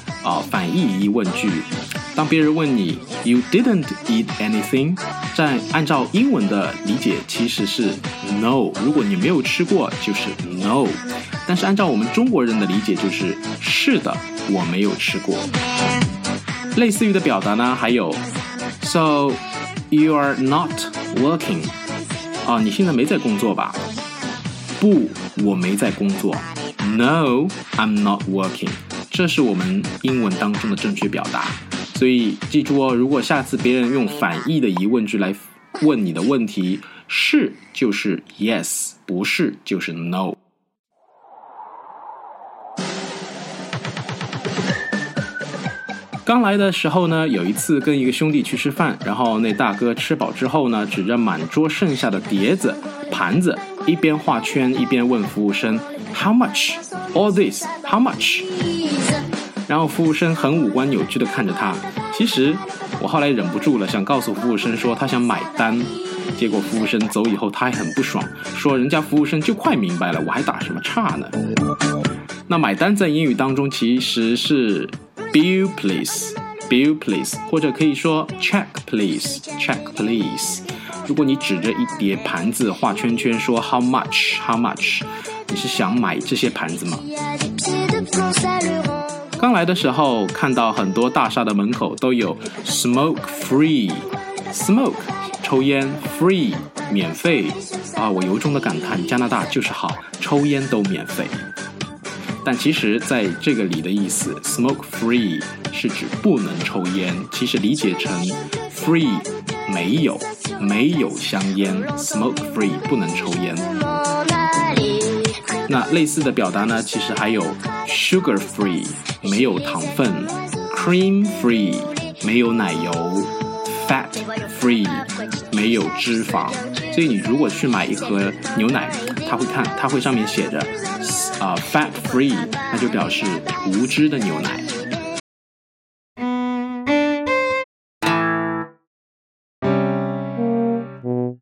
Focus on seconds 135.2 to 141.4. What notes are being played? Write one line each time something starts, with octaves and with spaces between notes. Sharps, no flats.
B3
D4
C5
A2 E3
C3 G3 C#4
A#3
B2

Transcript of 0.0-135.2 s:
啊、反义疑问句，当别人问你 “You didn't eat anything”，在按照英文的理解其实是 “no”。如果你没有吃过，就是 “no”。但是按照我们中国人的理解，就是“是的，我没有吃过”。类似于的表达呢，还有 “So you are not working”，啊，你现在没在工作吧？不，我没在工作。No, I'm not working。这是我们英文当中的正确表达。所以记住哦，如果下次别人用反义的疑问句来 问你的问题，是就是 yes，不是就是 no。刚来的时候呢，有一次跟一个兄弟去吃饭，然后那大哥吃饱之后呢，指着满桌剩下的碟子、盘子，一边画圈一边问服务生：“How much? All this? How much?” 然后服务生很五官扭曲的看着他。其实我后来忍不住了，想告诉服务生说他想买单，结果服务生走以后，他还很不爽，说人家服务生就快明白了，我还打什么岔呢？那买单在英语当中其实是。Bill please, bill please，或者可以说 check please, check please。如果你指着一叠盘子画圈圈说 How much, how much？你是想买这些盘子吗？刚来的时候看到很多大厦的门口都有 smoke free，smoke 抽烟 free 免费啊！我由衷的感叹加拿大就是好，抽烟都免费。但其实，在这个里的意思，smoke free 是指不能抽烟。其实理解成 free 没有 没有香烟，smoke free 不能抽烟。那类似的表达呢，其实还有 sugar free 没有糖分，cream free 没有奶油，fat free 没有脂肪。所以你如果去买一盒牛奶，他会看，他会上面写着。啊，fat free，那就表示无脂的牛奶。